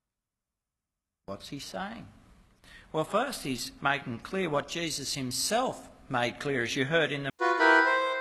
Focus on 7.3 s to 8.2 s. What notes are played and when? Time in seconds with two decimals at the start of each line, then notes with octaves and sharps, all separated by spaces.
7.41 F4 F#4 B4
7.59 E4 G4 A#4 B4 B5
7.85 C5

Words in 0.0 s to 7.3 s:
What's he saying? Well, first, he's making clear what Jesus himself made clear, as you heard in the